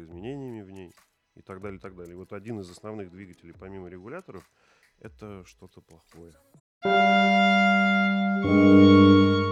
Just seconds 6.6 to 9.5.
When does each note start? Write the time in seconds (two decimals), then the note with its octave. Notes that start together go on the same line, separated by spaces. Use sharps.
6.85 G3 F5
8.44 G2 G#3 A#4 C#6